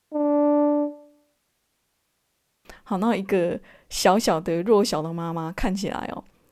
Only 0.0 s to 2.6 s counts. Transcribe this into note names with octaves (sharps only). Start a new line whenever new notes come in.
D4